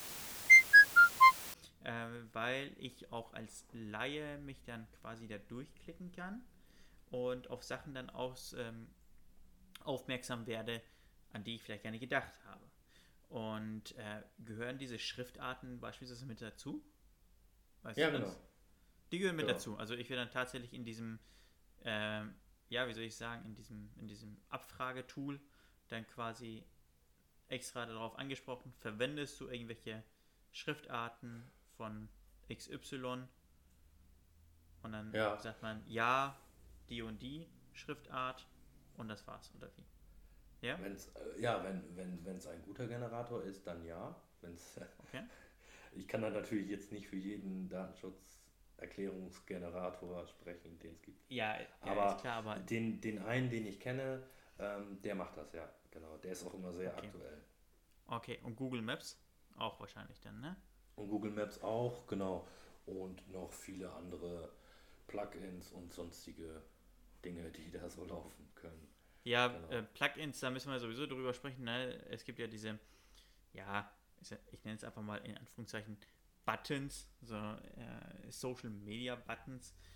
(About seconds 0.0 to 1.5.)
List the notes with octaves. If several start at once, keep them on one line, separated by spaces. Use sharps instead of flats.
C7
G#6
F6
C6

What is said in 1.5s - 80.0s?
Äh, weil ich auch als Laie mich dann quasi da durchklicken kann und auf Sachen dann auch ähm, aufmerksam werde, an die ich vielleicht gar nicht gedacht habe. Und äh, gehören diese Schriftarten beispielsweise mit dazu? Weißt ja, genau. Die gehören mit genau. dazu. Also ich werde dann tatsächlich in diesem, äh, ja, wie soll ich sagen, in diesem, in diesem Abfragetool dann quasi extra darauf angesprochen, verwendest du irgendwelche Schriftarten von XY und dann ja. sagt man ja, die und die Schriftart und das war's, oder wie? Ja, wenn's, äh, ja wenn es wenn, ein guter Generator ist, dann ja. Wenn's, okay. Ich kann dann natürlich jetzt nicht für jeden Datenschutz Erklärungsgenerator sprechen, den es gibt. Ja, aber, klar, aber den, den einen, den ich kenne, ähm, der macht das, ja, genau. Der ist auch immer sehr okay. aktuell. Okay, und Google Maps auch wahrscheinlich dann, ne? Und Google Maps auch, genau. Und noch viele andere Plugins und sonstige Dinge, die da so laufen können. Ja, genau. äh, Plugins, da müssen wir sowieso drüber sprechen. Ne? Es gibt ja diese, ja, ich nenne es einfach mal in Anführungszeichen Buttons, so äh, Social Media Buttons,